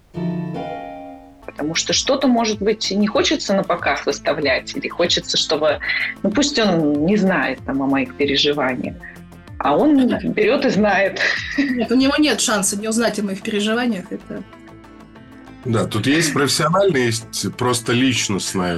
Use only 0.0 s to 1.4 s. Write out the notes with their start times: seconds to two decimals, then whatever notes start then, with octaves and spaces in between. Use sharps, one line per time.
0.14 D3 F3 D#4 E4 F#4 A4
0.54 C#4 B4 D#5 F5 G5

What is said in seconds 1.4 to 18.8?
Потому что что-то, может быть, не хочется на показ выставлять, или хочется, чтобы, ну пусть он не знает там, о моих переживаниях, а он берет и знает. Нет, у него нет шанса не узнать о моих переживаниях. Это да, тут есть профессиональное, есть просто личностное.